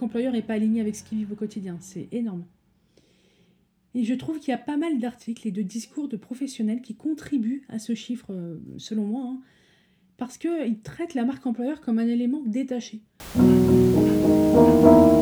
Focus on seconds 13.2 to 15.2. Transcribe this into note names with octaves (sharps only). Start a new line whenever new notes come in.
E2 B2 F#3
E2 B2 F#3
D#3 G#3 D#4
D#3 G#3 D#4
E2 D#3 A#3 E4
E2 D#3 A#3 E4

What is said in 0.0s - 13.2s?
employeur n'est pas alignée avec ce qu'ils vivent au quotidien. C'est énorme. Et je trouve qu'il y a pas mal d'articles et de discours de professionnels qui contribuent à ce chiffre, euh, selon moi, hein, parce qu'ils traitent la marque employeur comme un élément détaché,